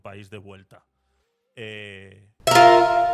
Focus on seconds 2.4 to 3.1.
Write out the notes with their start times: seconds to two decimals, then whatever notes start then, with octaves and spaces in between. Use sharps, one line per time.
2.47 E5
2.51 A#4
2.55 F4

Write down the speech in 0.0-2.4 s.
país de vuelta. Eh,